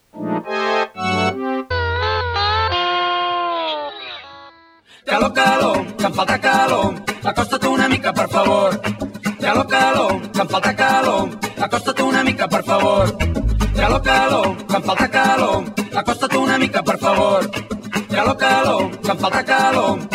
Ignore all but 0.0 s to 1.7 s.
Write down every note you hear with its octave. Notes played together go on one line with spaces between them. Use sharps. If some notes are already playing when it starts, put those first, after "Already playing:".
A#2 F3 G#3 A3 D4 D#4
A3 G4 A4 C5 D#5 G#5
G2 F#3 A3 F#5 C#6 E6
C4 G4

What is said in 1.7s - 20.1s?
Calor, calor, que em falta calor. Acosta't una mica, per favor. Calor, calor, que em falta calor. Acosta't una mica, per favor. Calor, calor, que em falta calor. Acosta't una mica, per favor. Calor, calor, que em falta calor.